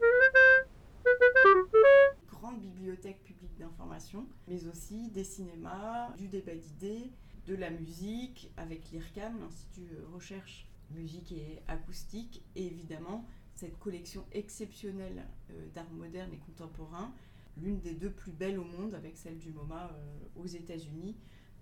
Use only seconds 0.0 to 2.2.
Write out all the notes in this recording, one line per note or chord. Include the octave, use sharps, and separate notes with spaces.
A#4
B4
C5
C5
B4
B4
C5
G4
F#4
A4
C#5